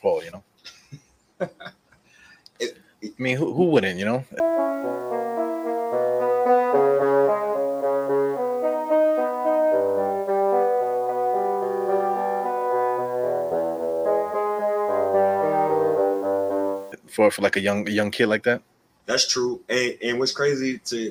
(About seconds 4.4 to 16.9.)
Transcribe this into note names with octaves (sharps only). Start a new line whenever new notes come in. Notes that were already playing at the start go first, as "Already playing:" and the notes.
Already playing: E4
C#4
B2
A#3
E4
A#3
B2
B3
B3
C#3
C#3
G#3
C#3
C#3
C#3
B3
D#4
D#4
B3
D#4
G2
G3
G3
B3
B2
B3
G3
B2
G3
B2
B3
B2
B2
E2
E2
E2
G#3
G#3
G#3
G2
G3
D#3
G2
G2
G2
G2